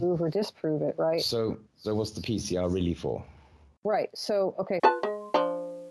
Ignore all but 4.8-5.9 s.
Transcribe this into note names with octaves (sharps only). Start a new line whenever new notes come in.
F4 B4 A5
G#3
F3 D4 A#5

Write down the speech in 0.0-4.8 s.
prove or disprove it, right? So, so what's the PCR really for? Right. So, okay.